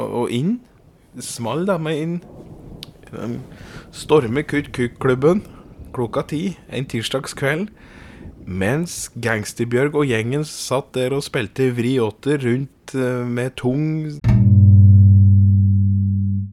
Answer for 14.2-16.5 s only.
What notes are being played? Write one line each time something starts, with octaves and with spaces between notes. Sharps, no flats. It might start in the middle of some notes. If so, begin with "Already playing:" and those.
G2 A#2